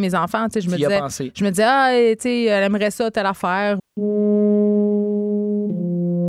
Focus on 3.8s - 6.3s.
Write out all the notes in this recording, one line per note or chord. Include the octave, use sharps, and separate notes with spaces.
G#3
F3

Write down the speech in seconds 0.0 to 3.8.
mes enfants. Je me disais, je me disais, ah, eh, tu sais, elle aimerait ça, telle affaire,